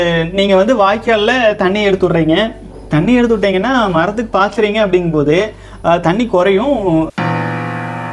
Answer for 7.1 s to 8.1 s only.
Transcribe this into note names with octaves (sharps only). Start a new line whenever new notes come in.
A#1 E2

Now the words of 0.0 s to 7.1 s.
நீங்கள் வந்து வாய்க்காலில் தண்ணி எடுத்து விட்றீங்க தண்ணி எடுத்து விட்டீங்கன்னா மரத்துக்கு பாய்ச்சுறீங்க அப்படிங்கும்போது தண்ணி குறையும்.